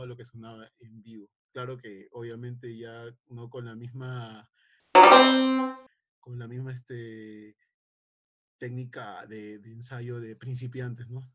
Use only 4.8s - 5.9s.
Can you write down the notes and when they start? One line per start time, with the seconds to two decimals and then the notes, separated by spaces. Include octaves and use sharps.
4.95 F#3
5.03 G3
5.12 C4